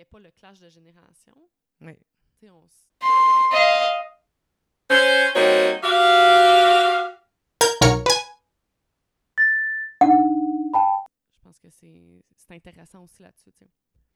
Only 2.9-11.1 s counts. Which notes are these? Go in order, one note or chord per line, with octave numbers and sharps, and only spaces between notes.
C6
D#5 F5
C#4 C5
G3 A#3 C4 D#4 F#4 C#5
F#4 G4 F5
A#4 G6 G#6
B1 A#4 C#5 F6 C#7
B4 G#5
A6
D4 D#4 F#5
G5 A5 B5